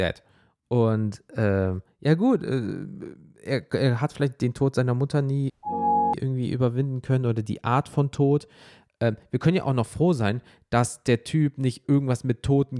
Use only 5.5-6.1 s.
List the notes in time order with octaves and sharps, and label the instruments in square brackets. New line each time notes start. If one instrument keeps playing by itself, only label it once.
[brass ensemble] F#2 F3 A#3 G#5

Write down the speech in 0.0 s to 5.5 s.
that. Und äh, ja gut, äh, er, er, hat vielleicht den Tod seiner Mutter nie